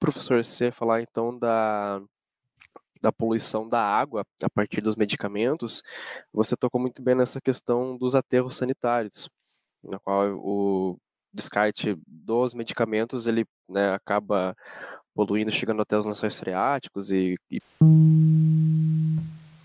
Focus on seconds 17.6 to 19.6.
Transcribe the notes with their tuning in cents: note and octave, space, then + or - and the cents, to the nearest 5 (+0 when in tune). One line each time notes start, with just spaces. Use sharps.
D#3 +30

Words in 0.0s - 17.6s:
professor, ser falar então da da poluição da água a partir dos medicamentos, você tocou muito bem nessa questão dos aterros sanitários, na qual o descarte dos medicamentos ele né, acaba poluindo, chegando até os lençóis freáticos e, e